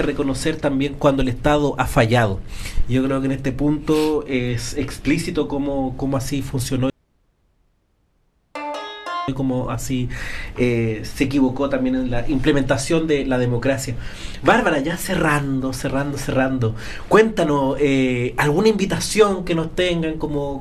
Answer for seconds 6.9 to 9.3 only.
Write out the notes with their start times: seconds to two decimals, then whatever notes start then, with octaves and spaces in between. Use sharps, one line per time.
8.55 D4
8.74 G#4
9.06 F4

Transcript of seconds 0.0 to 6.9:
reconocer también cuando el Estado ha fallado. Yo creo que en este punto es explícito cómo, cómo así funcionó